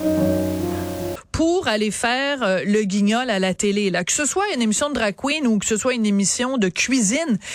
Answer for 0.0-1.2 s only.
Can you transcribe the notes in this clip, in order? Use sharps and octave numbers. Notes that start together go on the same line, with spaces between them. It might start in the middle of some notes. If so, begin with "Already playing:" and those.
Already playing: F#2 D#4
F#2
F3
F3